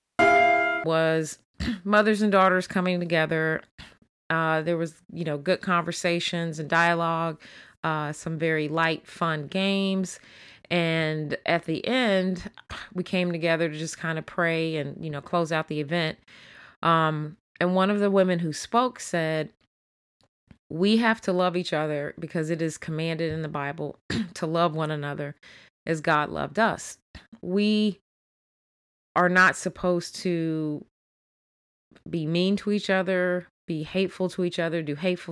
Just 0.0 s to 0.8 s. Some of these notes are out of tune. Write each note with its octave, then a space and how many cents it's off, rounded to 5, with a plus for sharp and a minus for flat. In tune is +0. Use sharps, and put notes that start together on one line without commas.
E4 +10 G#4 -45 F5 +0